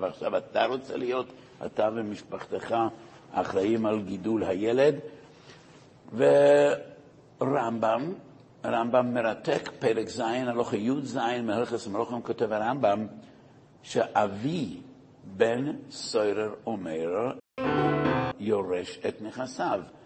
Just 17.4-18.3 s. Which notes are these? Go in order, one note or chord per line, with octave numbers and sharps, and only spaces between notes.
C4
D2 D3 B3
F#4
E4
E2 B2 C4